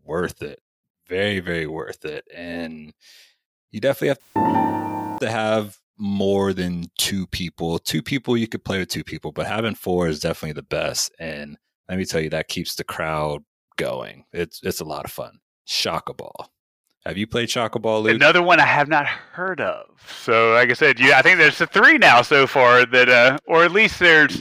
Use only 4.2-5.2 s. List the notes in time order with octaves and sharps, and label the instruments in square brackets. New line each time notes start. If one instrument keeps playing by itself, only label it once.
[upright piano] G#2 F3 A#3 C#4 A5
A#5
G5 A5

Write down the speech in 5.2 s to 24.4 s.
to have more than two people. Two people you could play with two people, but having four is definitely the best. And let me tell you, that keeps the crowd going. It's it's a lot of fun. Shaka Ball. Have you played Shaka Ball, Luke? Another one I have not heard of. So, like I said, yeah, I think there's three now so far that, uh, or at least there's